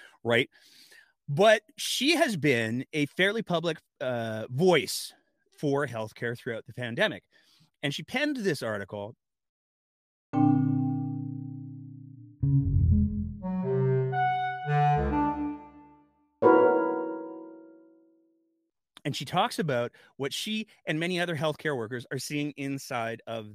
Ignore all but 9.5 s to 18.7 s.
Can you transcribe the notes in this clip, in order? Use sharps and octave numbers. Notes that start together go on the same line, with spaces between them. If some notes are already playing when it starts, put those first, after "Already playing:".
A#2 D3 C4 D4 G5
C#3
F#1
E1
G#3
F#3
C3
F#5
D3
C#2
D4
E4 F#4 A#4 B4 C#5